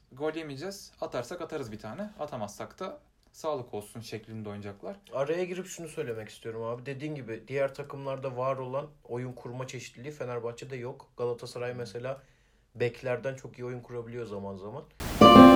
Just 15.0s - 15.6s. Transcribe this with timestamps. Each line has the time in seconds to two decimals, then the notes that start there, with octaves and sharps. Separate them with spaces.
15.21 F4 D5
15.36 C4